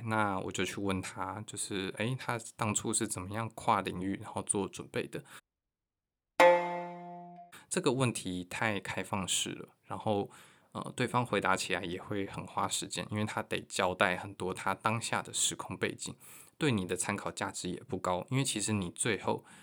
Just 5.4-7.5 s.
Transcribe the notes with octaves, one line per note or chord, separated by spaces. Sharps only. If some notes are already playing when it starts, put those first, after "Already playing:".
F3